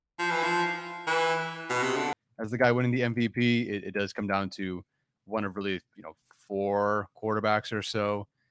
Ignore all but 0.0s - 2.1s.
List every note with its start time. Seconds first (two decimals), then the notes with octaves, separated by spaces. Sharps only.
0.19 F3
0.31 E3
0.43 F3
1.07 E3
1.70 B2
1.83 C3
1.96 D3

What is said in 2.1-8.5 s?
as the guy winning the MVP. It, it, does come down to one of really, you know, four quarterbacks or so